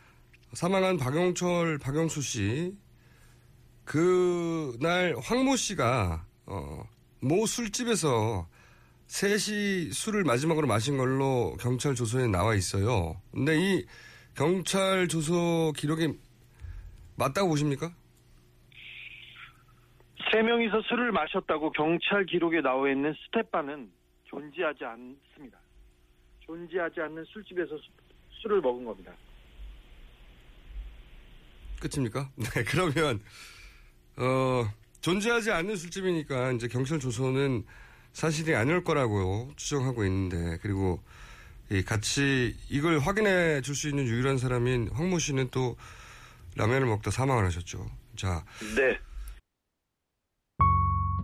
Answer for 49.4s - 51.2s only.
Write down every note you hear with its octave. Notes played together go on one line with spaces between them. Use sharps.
C#2 F#2 C#6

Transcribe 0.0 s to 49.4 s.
사망한 박용철, 박용수 씨 그날 황모 씨가 어, 모 술집에서 셋이 술을 마지막으로 마신 걸로 경찰 조서에 나와 있어요. 근데 이 경찰 조서 기록이 맞다고 보십니까? 세 명이서 술을 마셨다고 경찰 기록에 나와 있는 스테파는 존재하지 않습니다. 존재하지 않는 술집에서 수- 술을 먹은 겁니다. 끝입니까? 네, 그러면, 어, 존재하지 않는 술집이니까 이제 경찰 조서는 사실이 아닐 거라고 추정하고 있는데, 그리고 이 같이 이걸 확인해 줄 수 있는 유일한 사람인 황모 씨는 또 라면을 먹다 사망을 하셨죠. 자. 네.